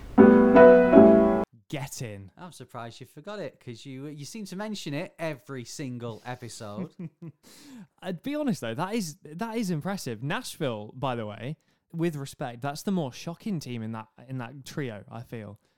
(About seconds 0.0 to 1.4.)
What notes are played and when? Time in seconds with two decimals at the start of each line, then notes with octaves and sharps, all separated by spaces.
0.18 A2 G3 B3
0.54 F#3 B3 F#4 B4 E5
0.92 A2 G3 C#4 E4